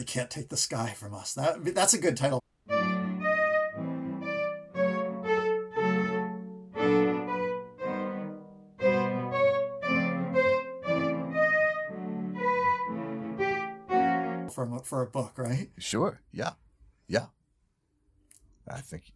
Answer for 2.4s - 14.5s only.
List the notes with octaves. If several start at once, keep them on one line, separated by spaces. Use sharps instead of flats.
A2 F#3 A3 D4 D5
D#5
A2 E3 G3 C4
D5
C#3 F#3 A3 C#5
A4
C#3 F#3 A3 A4
A#2 F#3 B3 D4 A4
B4
D#3 G3 B3 C5
B2 G3 B3 C5
C#5
C#3 F3 A3 C4 D5
C5
C#3 E3 A3 C4 D5
D#5
D3 F#3 A3
B4
C#3 E3 A3
G4
F3 A#3 C#4 F#4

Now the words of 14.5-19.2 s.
for a, for a book, right? sure. Yeah. Yeah. I think.